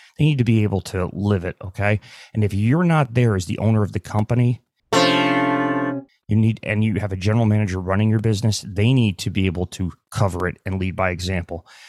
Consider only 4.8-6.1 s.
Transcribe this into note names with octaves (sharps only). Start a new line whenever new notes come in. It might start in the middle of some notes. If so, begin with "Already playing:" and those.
C3 F3 A3 C#4 D4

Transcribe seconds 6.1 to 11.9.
you need, and you have a general manager running your business, they need to be able to cover it and lead by example.